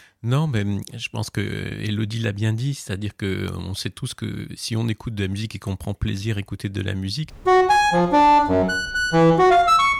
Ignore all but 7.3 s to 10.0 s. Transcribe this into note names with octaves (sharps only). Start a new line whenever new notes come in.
F#4
G#5
F3
D4
F#2
F#6
F#6
E3
F#4
F5
E6
C#6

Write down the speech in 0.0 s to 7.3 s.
Non, mais je pense que Elodie l'a bien dit, c'est-à-dire que on sait tous que si on écoute de la musique et qu'on prend plaisir à écouter de la musique,